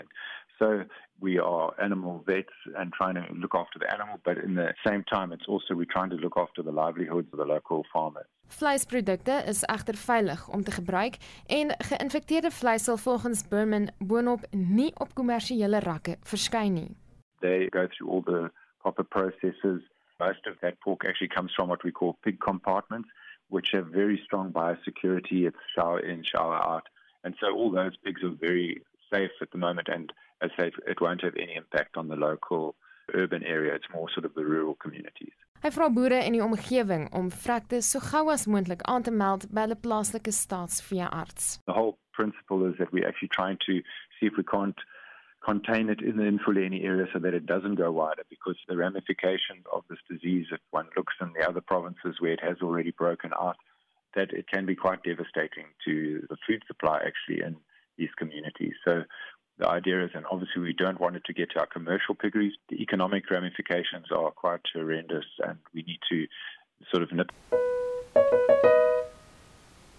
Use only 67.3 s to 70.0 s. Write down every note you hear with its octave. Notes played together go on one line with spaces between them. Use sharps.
B4
C#5
B4
C#5
B4 D#5